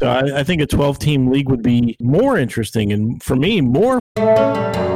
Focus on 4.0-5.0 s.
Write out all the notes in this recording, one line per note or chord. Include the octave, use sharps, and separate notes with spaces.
A3
C#4
G3
F#2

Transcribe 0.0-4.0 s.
I, I think a 12 team league would be more interesting and for me more